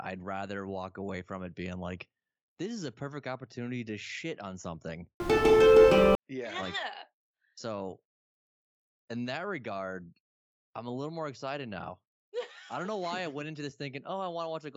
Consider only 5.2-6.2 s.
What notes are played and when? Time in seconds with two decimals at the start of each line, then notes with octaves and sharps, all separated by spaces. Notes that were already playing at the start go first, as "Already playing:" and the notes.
Already playing: F4
5.30 A4
5.45 A4
5.60 C5
5.76 A4
5.91 G3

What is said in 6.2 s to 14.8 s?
yeah. yeah. like- So, in that regard, I'm a little more excited now. I don't know why I went into this thinking, oh, I want to watch like